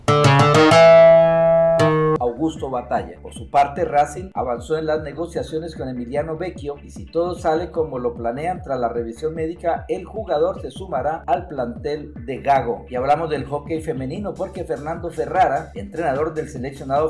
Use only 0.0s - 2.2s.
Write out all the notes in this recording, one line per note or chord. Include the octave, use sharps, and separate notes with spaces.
D3
C#3
D3
D#3
E3
D#3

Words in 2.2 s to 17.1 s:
Augusto Batalla. Por su parte, Racing avanzó en las negociaciones con Emiliano Vecchio y si todo sale como lo planean tras la revisión médica, el jugador se sumará al plantel de Gago. Y hablamos del hockey femenino porque Fernando Ferrara, entrenador del seleccionado